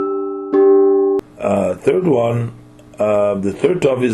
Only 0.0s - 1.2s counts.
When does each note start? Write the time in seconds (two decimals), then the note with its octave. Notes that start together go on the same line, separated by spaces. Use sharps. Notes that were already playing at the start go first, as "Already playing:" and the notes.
Already playing: D4 G4 E6
0.53 D4 G4